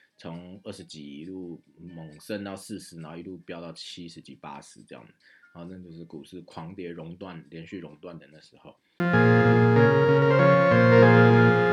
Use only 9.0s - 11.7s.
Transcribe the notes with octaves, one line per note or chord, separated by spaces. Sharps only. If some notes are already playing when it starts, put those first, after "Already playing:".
Already playing: F3
A#2 G#4
A#2
C#3 A#4
C#3
A#4
C5
F3 C#5
A#2 C5
A#4
F3 G#4
F3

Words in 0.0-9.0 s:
从二十几一路猛升到四十，然后一路飙到七十几、八十这样的，啊，那就是股市狂跌熔断、连续熔断的那时候，